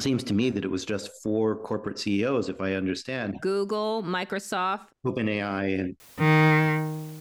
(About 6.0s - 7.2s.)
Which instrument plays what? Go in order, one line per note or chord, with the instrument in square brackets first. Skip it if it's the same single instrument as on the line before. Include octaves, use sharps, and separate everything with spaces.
[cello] D#3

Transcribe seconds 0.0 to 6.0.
it seems to me that it was just four corporate CEOs, if I understand Google, Microsoft, OpenAI, and